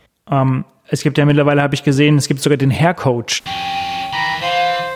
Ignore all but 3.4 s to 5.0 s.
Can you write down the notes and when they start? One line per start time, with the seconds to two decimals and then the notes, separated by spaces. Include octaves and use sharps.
3.46 F2 C#4 G5
4.13 D#3 E3 A#5 B5
4.42 E3 C5 F5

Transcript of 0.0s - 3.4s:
Ähm, Es gibt ja mittlerweile, habe ich gesehen, es gibt sogar den Hair Coach.